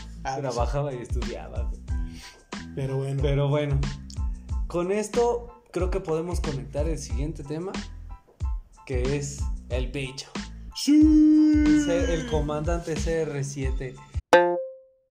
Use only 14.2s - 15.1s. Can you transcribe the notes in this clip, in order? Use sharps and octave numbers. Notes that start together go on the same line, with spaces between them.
F3